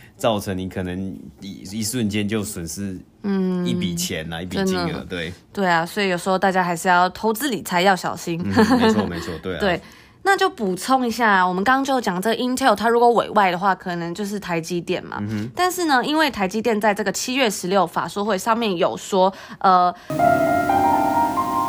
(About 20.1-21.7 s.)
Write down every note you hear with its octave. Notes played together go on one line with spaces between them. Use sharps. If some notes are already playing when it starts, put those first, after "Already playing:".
Already playing: C#2 C3 D#3 D#5
F5
E5
F5
G5
A#5
A5
A#5
C6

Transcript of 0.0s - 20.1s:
造成你可能一一瞬间就损失嗯一笔钱啊，嗯、一笔金额，对对啊，所以有时候大家还是要投资理财要小心，嗯、 没错没错，对啊。对 那就补充一下，我们刚刚就讲这个 Intel，它如果委外的话，可能就是台积电嘛。嗯、但是呢，因为台积电在这个七月十六法说会上面有说，呃，